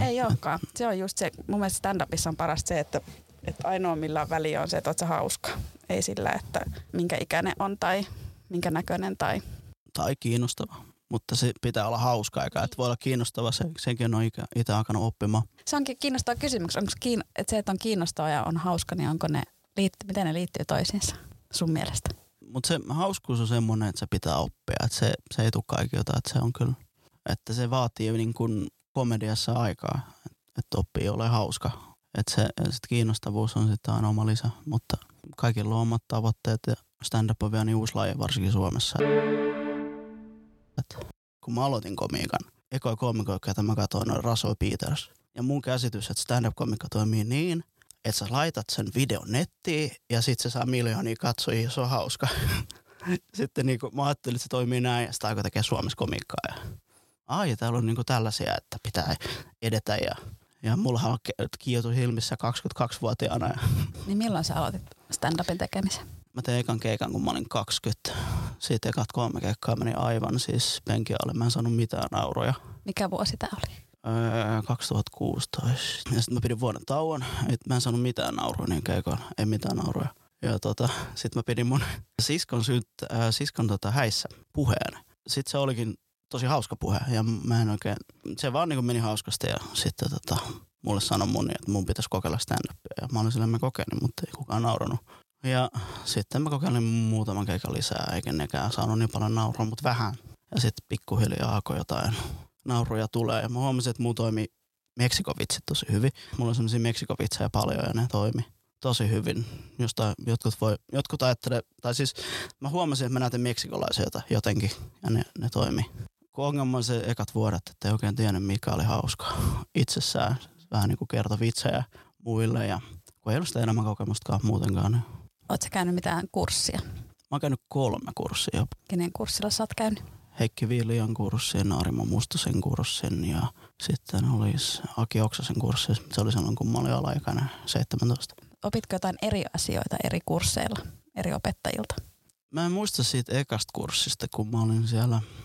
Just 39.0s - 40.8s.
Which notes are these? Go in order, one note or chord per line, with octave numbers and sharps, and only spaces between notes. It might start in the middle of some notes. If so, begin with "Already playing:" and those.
Already playing: D3 A3 D4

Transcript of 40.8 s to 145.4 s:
Että kun mä aloitin komiikan, ekoja komikoja, että mä katsoin, on Rasoi Peters. Ja mun käsitys, että stand-up-komikka toimii niin, että sä laitat sen videon nettiin ja sitten se saa miljoonia katsojia se on hauska. sitten niin kuin, mä ajattelin, että se toimii näin ja sitä alkoi tekee Suomessa komikkaa. Ja, ai, täällä on niin kuin tällaisia, että pitää edetä ja, ja mulla on kiitos ilmissä 22-vuotiaana. Ja. Niin milloin sä aloitit stand-upin tekemisen? Mä tein ekan keikan, kun mä olin 20. Siitä ekat kolme keikkaa meni aivan siis penki alle. Mä en saanut mitään nauroja. Mikä vuosi tää oli? Öö, 2016. Ja sitten mä pidin vuoden tauon. Et mä en saanut mitään nauroja niin keikoilla. Ei mitään nauroja. Ja tota, sitten mä pidin mun siskon, syyt, äh, siskon tota häissä puheen. Sitten se olikin tosi hauska puhe ja mä en oikein, se vaan niin meni hauskasti ja sitten tota, mulle sanoi mun, että mun pitäisi kokeilla stand Ja mä olin silleen, mä kokeilin, mutta ei kukaan nauranut. Ja sitten mä kokeilin muutaman keikan lisää, eikä nekään saanut niin paljon naurua, mutta vähän. Ja sitten pikkuhiljaa alkoi jotain nauruja tulee. Ja mä huomasin, että muu toimi Meksikovitsit tosi hyvin. Mulla on semmoisia Meksikovitsejä paljon ja ne toimi tosi hyvin. Josta jotkut, voi, jotkut ajattelee, tai siis mä huomasin, että mä näytin meksikolaisia jotenkin ja ne, ne toimi. Kun ongelma on se ekat vuodet, että ei oikein tiennyt mikä oli hauska itsessään. Vähän niin kuin kertoi vitsejä muille ja kun ei ollut sitä elämänkokemustakaan muutenkaan. Niin. Oletko käynyt mitään kurssia? Mä oon käynyt kolme kurssia. Kenen kurssilla sä oot käynyt? Heikki Viilian kurssin, Arimo Mustosen kurssin ja sitten olisi Aki Oksasen kurssi. Se oli silloin, kun mä olin alaikäinen, 17. Opitko jotain eri asioita eri kursseilla, eri opettajilta? Mä en muista siitä ekasta kurssista, kun mä olin siellä